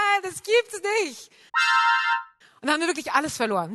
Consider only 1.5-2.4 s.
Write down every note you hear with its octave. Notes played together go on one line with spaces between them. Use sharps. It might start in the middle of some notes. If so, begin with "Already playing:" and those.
A#5 C6 E6 F6 G6 A6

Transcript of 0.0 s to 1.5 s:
das gibt's nicht.